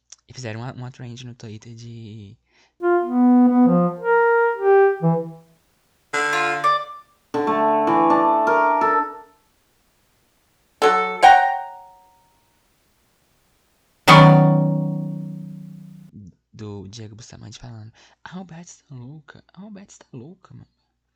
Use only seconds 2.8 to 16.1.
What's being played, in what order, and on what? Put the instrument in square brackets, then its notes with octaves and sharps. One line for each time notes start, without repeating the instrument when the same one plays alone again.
[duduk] F4
B3
B3
F3
A#4
G4
E3
[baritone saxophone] D3
[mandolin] F4
D5
[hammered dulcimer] D3
A3
E3
D4
A#4
A4
[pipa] F#3 A4
C#5 F#5 G5 A#5
[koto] D#3 F#3 B3 C#4 D5